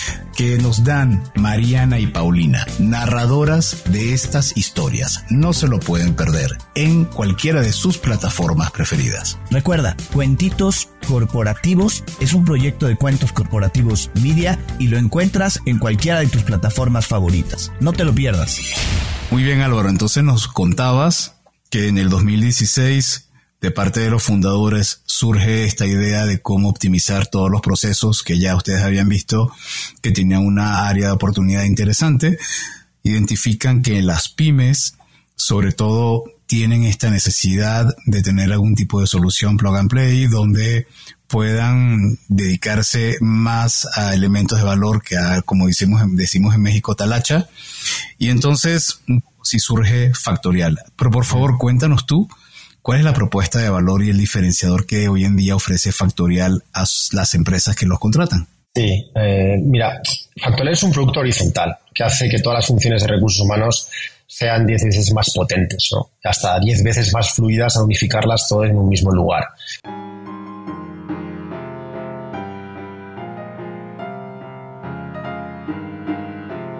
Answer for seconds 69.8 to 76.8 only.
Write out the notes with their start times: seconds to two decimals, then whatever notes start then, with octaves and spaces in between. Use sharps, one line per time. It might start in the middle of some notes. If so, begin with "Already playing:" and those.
69.84 G#2 G3 G#5
70.26 G#2 G3 C6
70.46 C6
70.67 F2 D#3 G#3 C6
71.09 F2 D#3 G#3
71.51 C3 F3 G#3
71.93 C3 F3 G#3
72.33 G2 G3 G5
72.75 G2 G3
73.16 A#2 F3 G#3 F5
73.37 D#5
73.57 A#2 F3 G#3
73.99 C3 G3 F5
74.41 C3 G3
74.83 F2 C#3 G#3
75.14 D#5
75.24 F2 C#3 G#3 F5
75.66 G2 D#3 G#3
76.07 G2 D#3 G#3 F5
76.49 C3 F3 G#3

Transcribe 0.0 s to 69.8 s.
que nos dan Mariana y Paulina, narradoras de estas historias. No se lo pueden perder en cualquiera de sus plataformas preferidas. Recuerda, Cuentitos Corporativos es un proyecto de cuentos corporativos media y lo encuentras en cualquiera de tus plataformas favoritas. No te lo pierdas. Muy bien Álvaro, entonces nos contabas que en el 2016 de parte de los fundadores surge esta idea de cómo optimizar todos los procesos que ya ustedes habían visto que tenían una área de oportunidad interesante. Identifican que las pymes, sobre todo, tienen esta necesidad de tener algún tipo de solución plug and play donde puedan dedicarse más a elementos de valor que a, como decimos, decimos en México, talacha. Y entonces, si surge factorial. Pero por favor, cuéntanos tú ¿Cuál es la propuesta de valor y el diferenciador que hoy en día ofrece Factorial a las empresas que los contratan? Sí, eh, mira, Factorial es un producto horizontal que hace que todas las funciones de recursos humanos sean 10 veces más potentes, ¿no? hasta 10 veces más fluidas a unificarlas todo en un mismo lugar.